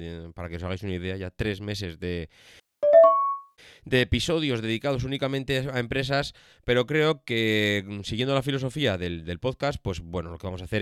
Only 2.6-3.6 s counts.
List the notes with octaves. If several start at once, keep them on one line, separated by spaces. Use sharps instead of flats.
D5
E5
C#6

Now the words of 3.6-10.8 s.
episodios dedicados únicamente a empresas, pero creo que siguiendo la filosofía del, podcast, pues bueno, lo que vamos a hacer